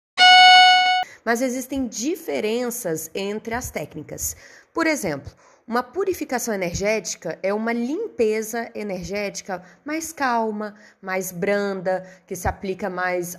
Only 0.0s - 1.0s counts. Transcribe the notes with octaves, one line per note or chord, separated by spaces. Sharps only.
F#5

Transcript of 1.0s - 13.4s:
Mas existem diferenças entre as técnicas. Por exemplo, uma purificação energética é uma limpeza energética mais calma, mais branda, que se aplica mais